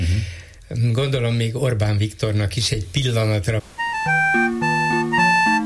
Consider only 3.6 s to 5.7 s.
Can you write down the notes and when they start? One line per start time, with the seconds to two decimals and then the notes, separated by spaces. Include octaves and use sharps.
3.79 A#5
3.93 A5
4.06 D#3 G5
4.34 A#3 F4
4.62 D#3 A5
4.90 A#3 F4
5.12 A#5
5.18 F3 A5
5.46 A3 D#4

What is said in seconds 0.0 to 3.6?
uh-huh. gondolom még Orbán Viktornak is egy pillanatra